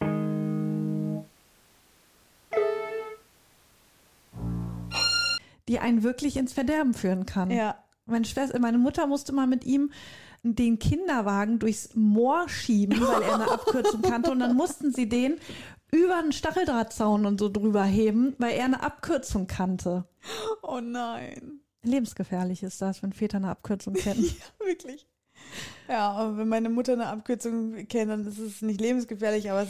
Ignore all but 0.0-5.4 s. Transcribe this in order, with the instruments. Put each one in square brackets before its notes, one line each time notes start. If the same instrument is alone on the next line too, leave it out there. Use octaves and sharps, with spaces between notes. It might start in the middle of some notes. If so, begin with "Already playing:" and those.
[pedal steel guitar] D#3 G#3
[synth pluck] G#4 E5 [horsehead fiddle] A4
[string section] A#1
F6